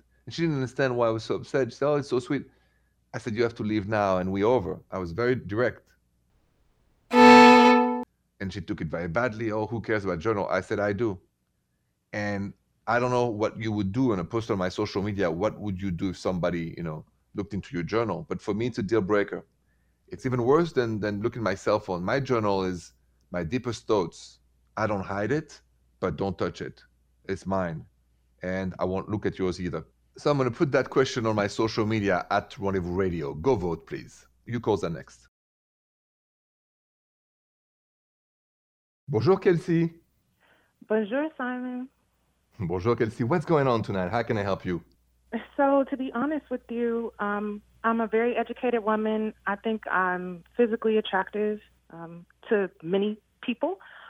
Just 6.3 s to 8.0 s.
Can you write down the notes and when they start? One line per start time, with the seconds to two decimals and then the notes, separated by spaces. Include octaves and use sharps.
7.15 B3 A4